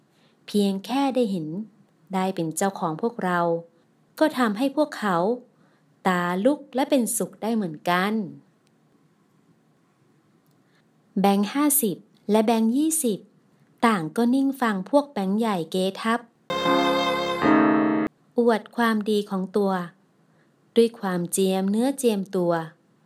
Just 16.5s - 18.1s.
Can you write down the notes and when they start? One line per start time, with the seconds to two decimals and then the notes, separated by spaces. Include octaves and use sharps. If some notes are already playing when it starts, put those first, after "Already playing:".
Already playing: C#2 C#3 F3 C5
16.65 C#2 C#3 F3
17.42 D#2 C#3 A3 D#4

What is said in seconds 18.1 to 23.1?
อวดความดีของตัวด้วยความเจียมเนื้อเจียมตัว